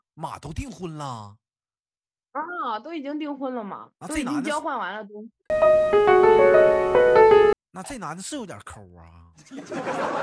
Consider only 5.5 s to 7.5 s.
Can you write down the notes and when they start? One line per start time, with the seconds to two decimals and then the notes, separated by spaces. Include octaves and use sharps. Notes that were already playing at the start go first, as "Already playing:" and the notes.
Already playing: D#5
5.62 D#5
5.93 G#4
6.07 F#4
6.23 A4
6.39 C#5
6.54 D#5
6.95 B4
7.16 A4
7.31 G#4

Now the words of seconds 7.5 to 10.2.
那这男的是有点抠啊。